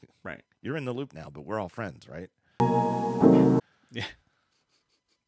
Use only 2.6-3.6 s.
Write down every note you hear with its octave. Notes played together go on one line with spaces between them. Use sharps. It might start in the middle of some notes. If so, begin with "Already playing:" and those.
Already playing: C2 B2 F#3 A#3 G#5 A#5
C2 C3 D#3 F#3 A3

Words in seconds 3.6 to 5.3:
Yeah.